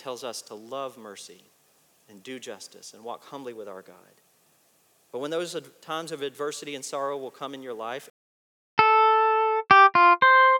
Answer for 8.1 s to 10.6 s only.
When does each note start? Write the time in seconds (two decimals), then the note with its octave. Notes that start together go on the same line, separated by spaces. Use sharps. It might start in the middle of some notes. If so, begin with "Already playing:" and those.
8.79 A4
9.71 G4
9.95 F4
10.22 C5